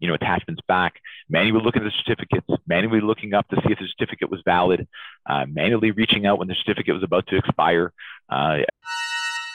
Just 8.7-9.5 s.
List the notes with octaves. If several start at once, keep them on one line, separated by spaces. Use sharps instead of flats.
A#5 E6 F#6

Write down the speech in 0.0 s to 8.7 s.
you know, attachments back, manually looking at the certificates, manually looking up to see if the certificate was valid, uh, manually reaching out when the certificate was about to expire. Uh,